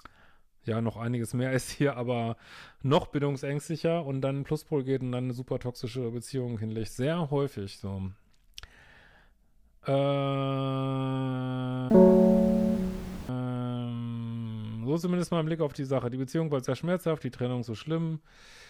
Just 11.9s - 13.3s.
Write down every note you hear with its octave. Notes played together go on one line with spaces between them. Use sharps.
F#3 A3